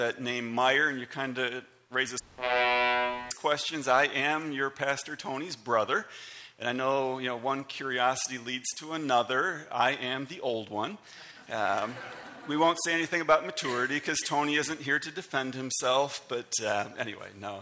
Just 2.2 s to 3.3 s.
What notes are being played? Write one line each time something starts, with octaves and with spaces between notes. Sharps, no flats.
B2